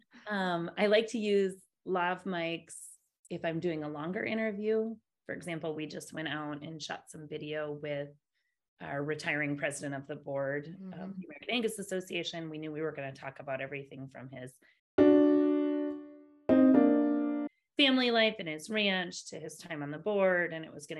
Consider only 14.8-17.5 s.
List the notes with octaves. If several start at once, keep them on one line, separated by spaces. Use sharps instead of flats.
D4 F#4
C4 D#4
A#3 D4